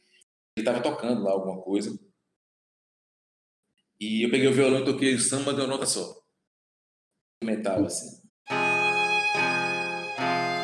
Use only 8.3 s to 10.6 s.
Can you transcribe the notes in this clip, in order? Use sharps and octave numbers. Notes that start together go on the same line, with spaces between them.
C3 F3 G#3 G#5
C3 F3 G#3
C3 F3 G#3 F5